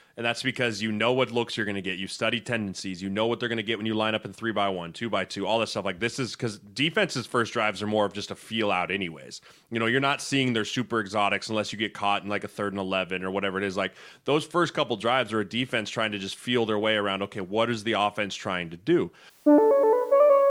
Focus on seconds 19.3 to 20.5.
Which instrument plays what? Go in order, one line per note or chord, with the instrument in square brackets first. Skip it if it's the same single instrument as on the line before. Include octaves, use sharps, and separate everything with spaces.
[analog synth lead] D4
A4
C#5
A4
B4
C#5
D5
C#5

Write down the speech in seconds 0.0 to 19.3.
and that's because you know what looks you're going to get. You study tendencies. You know what they're going to get when you line up in three by one, two by two, all this stuff. Like this is because defenses' first drives are more of just a feel out, anyways. You know, you're not seeing their super exotics unless you get caught in like a third and eleven or whatever it is. Like those first couple drives are a defense trying to just feel their way around. Okay, what is the offense trying to do?